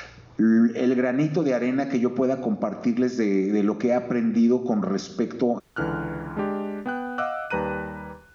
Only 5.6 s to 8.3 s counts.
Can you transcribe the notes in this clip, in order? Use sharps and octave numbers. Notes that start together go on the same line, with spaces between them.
C#2 D3 E3 F6 F#6
G#3 D4 G4
B3 G5 F#6
D#5 F5 F#5 D6 E6 F#6
D#2 G3 B4 A#5 F#6 D#7